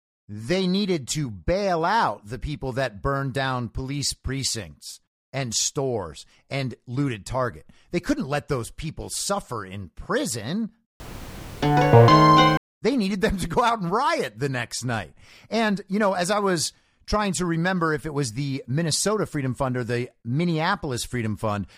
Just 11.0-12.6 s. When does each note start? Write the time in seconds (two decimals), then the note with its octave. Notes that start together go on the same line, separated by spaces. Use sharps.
11.62 D3
11.77 B4 C#5
11.93 A#2
12.08 D#3 A3 C6
12.37 C5 F#5 G5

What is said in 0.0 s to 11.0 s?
they needed to bail out the people that burned down police precincts and stores and looted Target. They couldn't let those people suffer in prison.